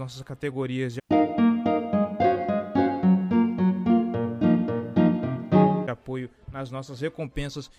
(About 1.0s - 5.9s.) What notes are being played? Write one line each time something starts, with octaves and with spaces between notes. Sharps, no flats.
D#4 A#4 F5
A#3
D#4 A#4 F5
G#3
C#4 F#4 C5 F5
G#3
C#4 F#4 C5 F5
F#3
A#3 F4
F#3
A#3 F4
A#2
F3 A#3 D#4
A#2
F3 A#3 D#4
C3
D#3 F#3 C#4 G#4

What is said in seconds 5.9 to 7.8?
apoio, nas nossas recompensas